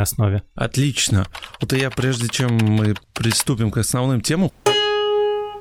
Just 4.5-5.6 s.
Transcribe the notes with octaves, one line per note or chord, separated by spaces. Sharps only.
G#4